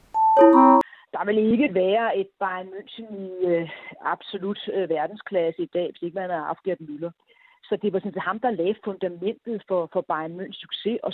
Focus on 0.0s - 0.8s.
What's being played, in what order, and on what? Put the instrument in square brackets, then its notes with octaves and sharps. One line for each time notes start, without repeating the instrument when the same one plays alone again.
[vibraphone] A5
[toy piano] E4 A4 C#5
[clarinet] C4 [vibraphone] A#5 B5 C#6